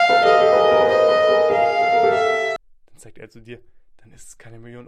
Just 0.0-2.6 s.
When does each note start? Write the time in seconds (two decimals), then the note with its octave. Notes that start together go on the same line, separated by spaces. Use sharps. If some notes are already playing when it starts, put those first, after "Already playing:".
Already playing: F5
0.09 A4 B4
0.25 G4 A4 D#5
0.40 G4 A4
0.52 B4
0.55 G#4 A#4
0.71 G#4 A#4
0.81 B4
0.87 A#4 C5 D#5
1.08 A4 B4
1.29 G#4 A#4
1.50 G#4 A#4 F5
1.81 A4
1.92 A#4
2.03 G4 A4
2.13 E5